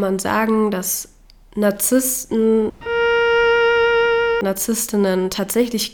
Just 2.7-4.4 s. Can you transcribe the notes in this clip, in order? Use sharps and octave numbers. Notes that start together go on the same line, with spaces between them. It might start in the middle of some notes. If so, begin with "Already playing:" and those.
A#4